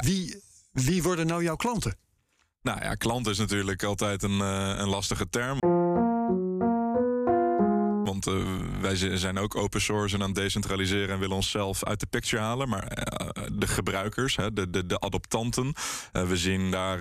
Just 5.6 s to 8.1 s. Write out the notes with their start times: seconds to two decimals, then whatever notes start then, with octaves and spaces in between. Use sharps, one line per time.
5.63 F3
5.96 A#3
6.28 F#3
6.61 A#3
6.94 B3
7.27 F4
7.59 G#3